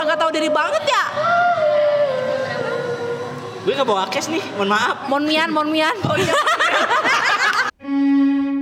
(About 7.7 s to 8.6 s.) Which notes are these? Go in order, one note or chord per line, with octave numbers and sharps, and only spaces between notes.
C#4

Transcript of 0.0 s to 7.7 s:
nggak tahu diri banget ya. Gue gak bawa cash nih, mohon maaf. Mon mian, mon mian. Oh, iya.